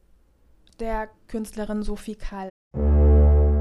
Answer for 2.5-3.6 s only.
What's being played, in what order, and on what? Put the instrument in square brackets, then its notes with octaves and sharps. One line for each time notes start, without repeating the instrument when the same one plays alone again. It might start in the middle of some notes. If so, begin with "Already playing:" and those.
[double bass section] D2